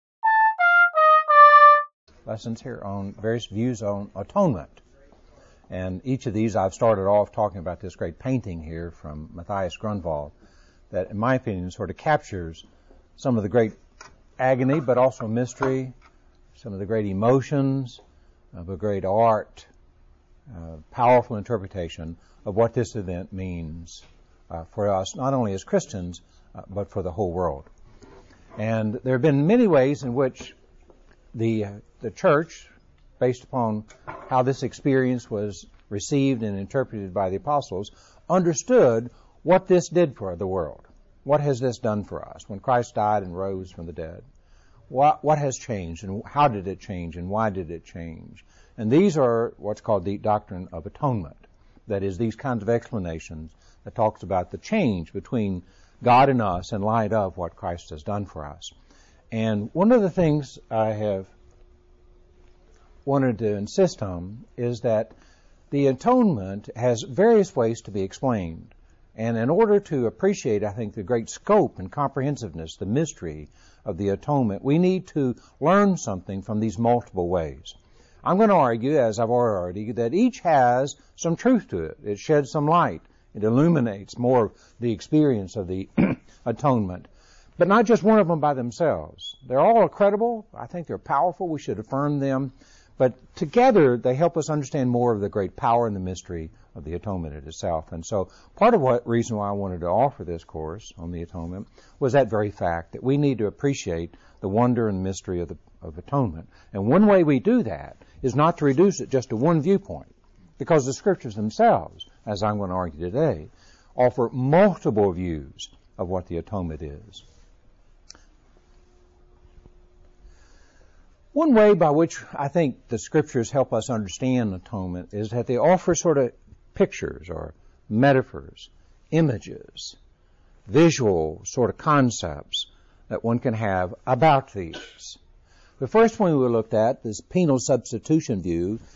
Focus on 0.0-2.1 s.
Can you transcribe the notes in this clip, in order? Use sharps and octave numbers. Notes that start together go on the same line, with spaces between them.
A5
F5
D#5
D5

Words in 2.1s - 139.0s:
lessons here on various views on atonement. And each of these I've started off talking about this great painting here from Matthias Grünewald that, in my opinion, sort of captures some of the great agony, but also mystery, some of the great emotions of a great art, uh, powerful interpretation of what this event means uh, for us, not only as Christians, uh, but for the whole world. And there have been many ways in which the, uh, the church, based upon how this experience was received and interpreted by the apostles, understood what this did for the world. What has this done for us when Christ died and rose from the dead? What, what has changed and how did it change and why did it change? And these are what's called the doctrine of atonement. That is, these kinds of explanations that talks about the change between God and us in light of what Christ has done for us. And one of the things I have wanted to insist on is that the atonement has various ways to be explained. And in order to appreciate, I think, the great scope and comprehensiveness, the mystery of the atonement, we need to learn something from these multiple ways. I'm going to argue, as I've already argued, that each has some truth to it. It sheds some light. It illuminates more the experience of the atonement. But not just one of them by themselves. They're all credible. I think they're powerful. We should affirm them. But together, they help us understand more of the great power and the mystery of the atonement itself. And so, part of what reason why I wanted to offer this course on the atonement was that very fact that we need to appreciate the wonder and mystery of the of atonement. And one way we do that is not to reduce it just to one viewpoint, because the scriptures themselves as I'm going to argue today, offer multiple views of what the atonement is. One way by which I think the scriptures help us understand atonement is that they offer sort of pictures or metaphors, images, visual sort of concepts that one can have about these. The first one we looked at, this penal substitution view,